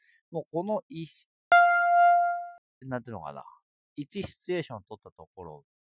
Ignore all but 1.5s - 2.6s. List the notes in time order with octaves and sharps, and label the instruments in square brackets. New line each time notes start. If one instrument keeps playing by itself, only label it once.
[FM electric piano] F5